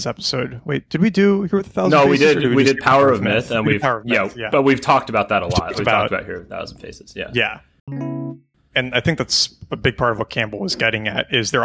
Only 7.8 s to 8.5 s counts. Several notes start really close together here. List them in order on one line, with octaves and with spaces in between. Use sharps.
C#3 C#4 B3 E4